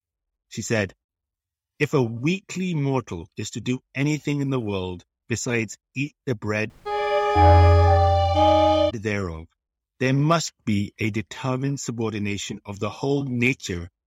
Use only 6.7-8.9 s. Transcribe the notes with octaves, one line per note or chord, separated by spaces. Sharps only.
G#4 D5
F2 F#5 G#5
G5
D#4 G#5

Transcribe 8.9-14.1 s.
thereof, there must be a determined subordination of the whole nature